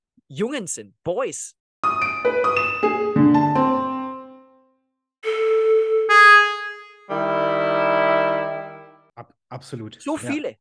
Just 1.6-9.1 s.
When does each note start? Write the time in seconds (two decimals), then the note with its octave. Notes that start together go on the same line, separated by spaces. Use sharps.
1.84 D#6
2.02 D7
2.25 B4
2.44 D#6
2.56 E7
2.83 G#4
3.16 D3
3.34 A5
3.55 C4
5.25 A4
6.10 G#4
7.10 D#3 G3 E4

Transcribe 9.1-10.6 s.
Ab, absolut. So viele.